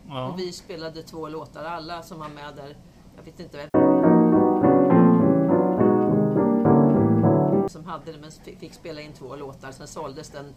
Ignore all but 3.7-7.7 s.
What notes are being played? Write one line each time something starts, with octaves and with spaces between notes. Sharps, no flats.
C#3 F#3 B3 D#4 F#4
F3 A#3 D#4 F#4
G3 B3 D#4 F#4
C#3 F#3 B3 D4 F#4
A#2 F3 A3 C4
C#3 E3 G3
F#3 B3 D4 F4
B2 G#3 B3 D#4 F#4
C3 D#3 G#3
G3 A#3 D4
D3 G3 A#3 C#4 E4
A2 E3 G3 A#3
D3 F#3 B3 E4
G3